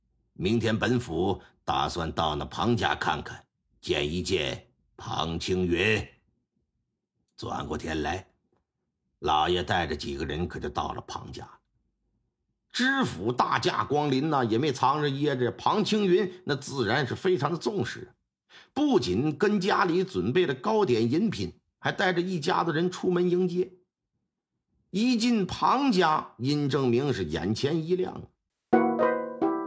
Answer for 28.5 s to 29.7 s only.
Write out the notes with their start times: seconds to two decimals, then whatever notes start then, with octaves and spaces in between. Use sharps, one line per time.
28.73 A#3 E4 F#4 B4 F#5
28.99 B4 C5 D#5
29.42 E4 G4